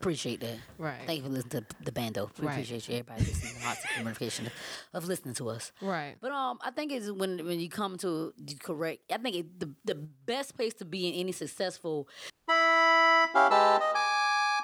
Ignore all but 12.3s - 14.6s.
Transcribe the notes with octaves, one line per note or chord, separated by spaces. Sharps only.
E4 B5
C#4 E4 G4 F5
G#3 G4 B4 A5 E6
D#5
G#5 D6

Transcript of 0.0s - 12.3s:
appreciate that. Right. Thank you for listening to the bando. We Right. appreciate you, everybody listening. Lots of communication of, of listening to us. Right. But um, I think it's when when you come to the correct. I think it, the the best place to be in any successful